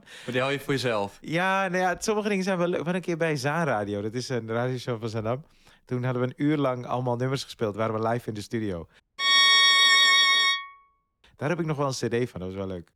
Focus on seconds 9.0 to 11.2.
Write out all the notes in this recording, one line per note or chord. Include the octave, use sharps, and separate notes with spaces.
C#6 A#6